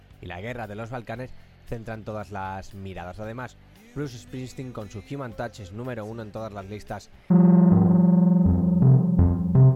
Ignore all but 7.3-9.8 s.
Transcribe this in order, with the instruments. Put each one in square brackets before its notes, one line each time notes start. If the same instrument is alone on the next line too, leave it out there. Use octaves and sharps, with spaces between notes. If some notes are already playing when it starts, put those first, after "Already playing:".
Already playing: [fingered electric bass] F3 G3
G#2
F2
C3
F2
C3